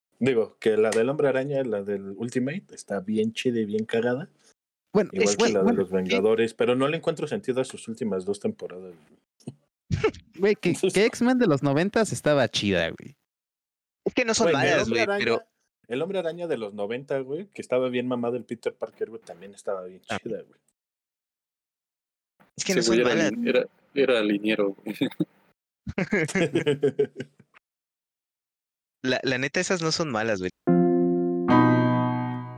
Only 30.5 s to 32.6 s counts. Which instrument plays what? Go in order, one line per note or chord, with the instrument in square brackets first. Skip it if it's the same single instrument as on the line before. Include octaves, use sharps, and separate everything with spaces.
[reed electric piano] F3 C4 F4
[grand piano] B2 D#4 B5